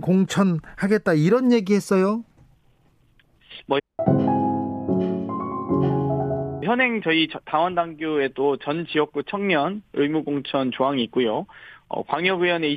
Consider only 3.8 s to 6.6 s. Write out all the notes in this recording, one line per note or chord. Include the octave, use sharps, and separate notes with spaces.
E5
G#2 E3 C4 F#5
G#5
A2 F#3 A3 C#4 E4
C6
C#6
C6
E2 C#3 F#3 C#4 C6
F#5
G#5
E5
F#5
E5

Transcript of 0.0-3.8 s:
공천 하겠다 이런 얘기했어요. 뭐